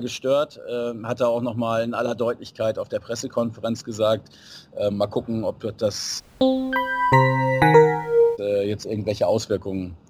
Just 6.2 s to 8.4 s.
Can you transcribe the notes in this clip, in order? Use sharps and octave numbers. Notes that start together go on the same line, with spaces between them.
C4
B5 G6
C3 C5 A#5 B6
D#3 F#5 G#5 A#6 B6
A#4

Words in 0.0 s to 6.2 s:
gestört. Äh, hat er auch nochmal in aller Deutlichkeit auf der Pressekonferenz gesagt. Äh, mal gucken, ob das